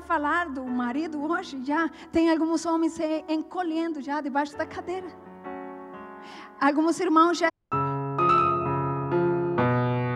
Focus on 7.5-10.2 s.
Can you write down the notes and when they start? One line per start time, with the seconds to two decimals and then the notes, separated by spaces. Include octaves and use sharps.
7.72 C#3 E6
8.18 F3 D#6
8.29 E6
8.38 D#6
8.65 C#3
9.11 F3
9.58 B2